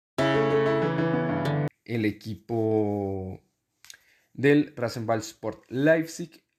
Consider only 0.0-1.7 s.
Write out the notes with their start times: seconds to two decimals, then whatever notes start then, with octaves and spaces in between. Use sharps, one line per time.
0.18 C#3 E4
0.34 A3
0.50 A3
0.66 E4
0.82 E3
0.98 E3
1.13 B3
1.29 G2
1.45 D3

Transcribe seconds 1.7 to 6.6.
el equipo del Rasenball Sport Leipzig